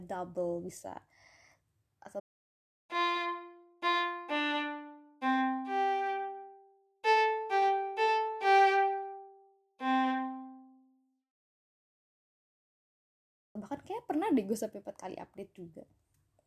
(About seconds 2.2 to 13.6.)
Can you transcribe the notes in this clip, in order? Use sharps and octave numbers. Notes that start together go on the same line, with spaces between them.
F4
F4
D4
C4
G4
A4
G4
A4
G4
C4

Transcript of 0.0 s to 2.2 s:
double bisa atau